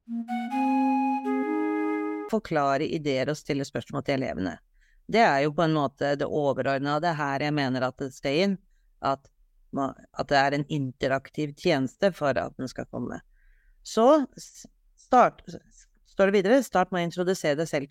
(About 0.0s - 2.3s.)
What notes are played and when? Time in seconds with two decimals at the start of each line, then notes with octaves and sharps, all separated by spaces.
0.08 A#3
0.29 A#3 F#5
0.51 C4 G#5
1.25 C4 G#4
1.45 D#4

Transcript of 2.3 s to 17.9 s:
forklare ideer og stille spørsmål til elevene. Det er jo på en måte det overordna. Det er her jeg mener at det skal inn. At, at det er en interaktiv tjeneste for at den skal komme. Så start, står det videre start med å introdusere deg selv